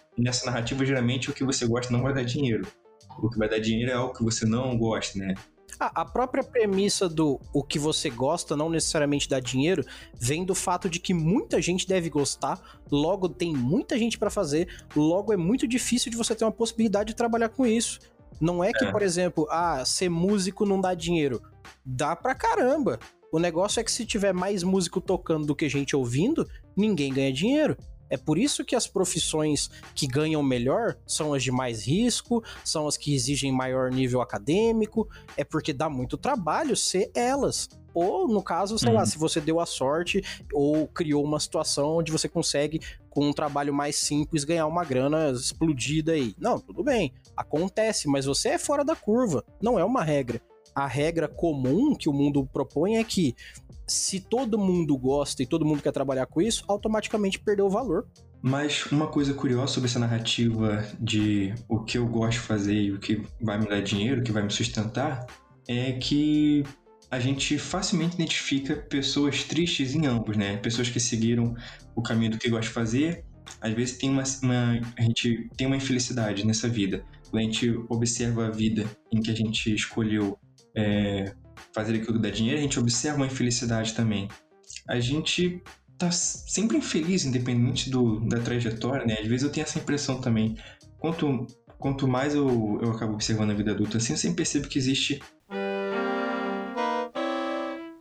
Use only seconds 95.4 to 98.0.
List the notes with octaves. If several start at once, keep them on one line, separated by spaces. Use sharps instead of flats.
G3 B4
A#3 C4
A#3 D#4 B4
C4 E4 C#5 D5